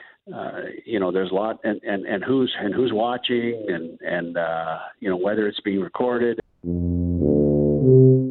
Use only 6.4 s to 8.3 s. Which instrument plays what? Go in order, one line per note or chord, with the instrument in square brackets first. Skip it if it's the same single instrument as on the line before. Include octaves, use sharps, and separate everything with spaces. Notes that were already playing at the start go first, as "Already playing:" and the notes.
[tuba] F2
D2
C3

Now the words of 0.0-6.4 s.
uh, you know, there's a lot, and, and, and who's and who's watching, and and uh, you know whether it's being recorded.